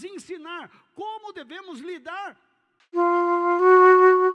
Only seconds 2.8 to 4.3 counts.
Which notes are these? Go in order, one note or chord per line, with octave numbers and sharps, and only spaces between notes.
F4
F#4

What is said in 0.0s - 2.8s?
ensinar como devemos lidar